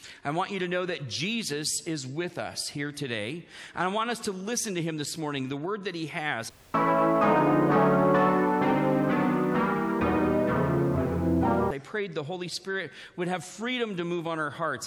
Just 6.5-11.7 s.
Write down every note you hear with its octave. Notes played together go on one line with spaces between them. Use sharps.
E3 A3 C#4 E4
D3 F3 G#3 B3 D#4
D3 F#3 A3 C#4
F#3 B3 D4 F#4 A4
D3 G3 C4 D#4
D#3 F#3 B3 D4
E3 G3 A#3
E2 B2 G3 B3 D#4
E2 C#3 F3 A3
F2 C3 E3
B2 G3 A#3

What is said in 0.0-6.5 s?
I want you to know that Jesus is with us here today. And I want us to listen to him this morning, the word that he has.